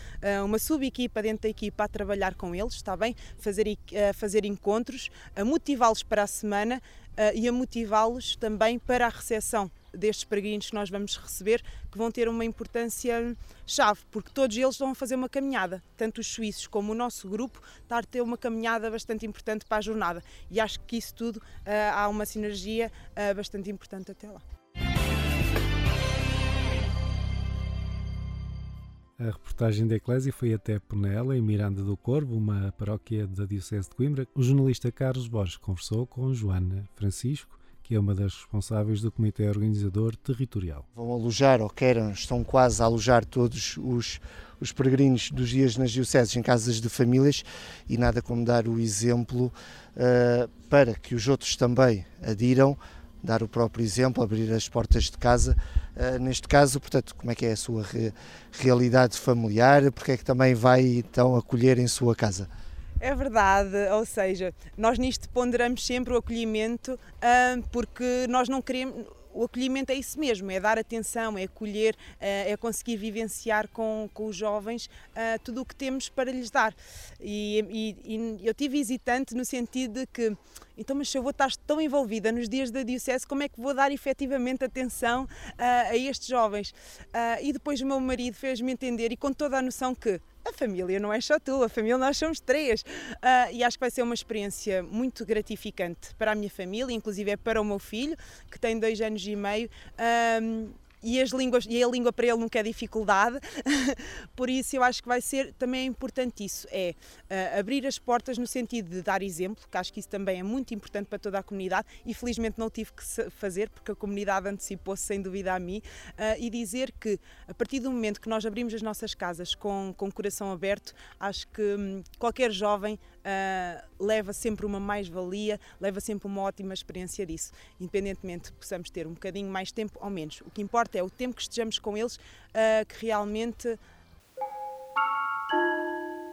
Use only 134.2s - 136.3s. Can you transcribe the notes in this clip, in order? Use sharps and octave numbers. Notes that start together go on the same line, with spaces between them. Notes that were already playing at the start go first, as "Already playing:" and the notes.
C5 G#5
A5 C#6 E6 F6 C#7 F7
D#4 F4 D#5 A5 G#6 F#7